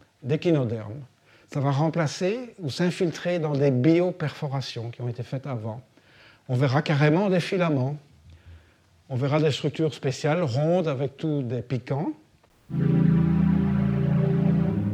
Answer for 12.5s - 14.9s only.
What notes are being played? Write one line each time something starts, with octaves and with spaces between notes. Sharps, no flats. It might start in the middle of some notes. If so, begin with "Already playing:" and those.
E2 C#3 E3 G3
G3
G#2 F#3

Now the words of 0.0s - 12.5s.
d'échinodermes. Ça va remplacer ou s'infiltrer dans des bioperforations qui ont été faites avant. On verra carrément des filaments. On verra des structures spéciales, rondes, avec tous des piquants,